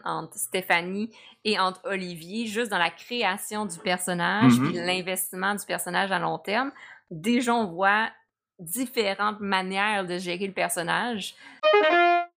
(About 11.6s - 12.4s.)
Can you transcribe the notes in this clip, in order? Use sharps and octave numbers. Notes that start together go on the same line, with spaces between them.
D#5
G#4
D#4
F4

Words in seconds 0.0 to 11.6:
entre Stéphanie et entre Olivier, juste dans la création du personnage, mm puis l'investissement du personnage à long terme. Déjà, on voit différentes manières de gérer le personnage.